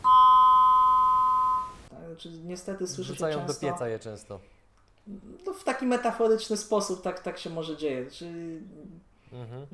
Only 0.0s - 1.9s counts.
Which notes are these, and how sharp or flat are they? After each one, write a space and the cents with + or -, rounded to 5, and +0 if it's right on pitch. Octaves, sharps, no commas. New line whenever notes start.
C6 -40 D#6 +20